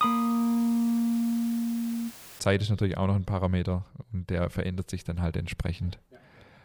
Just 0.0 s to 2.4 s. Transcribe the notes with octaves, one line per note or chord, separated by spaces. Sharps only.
A#3 B5 D#6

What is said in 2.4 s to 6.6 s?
Zeit ist natürlich auch noch ein Parameter und der verändert sich dann halt entsprechend.